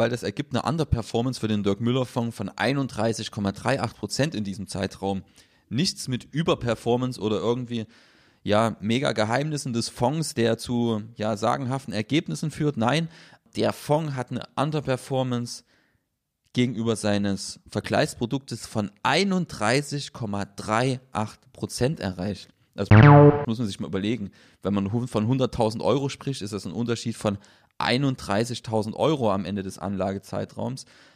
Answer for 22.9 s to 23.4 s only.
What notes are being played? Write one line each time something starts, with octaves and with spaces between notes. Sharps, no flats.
G#2
A2
D3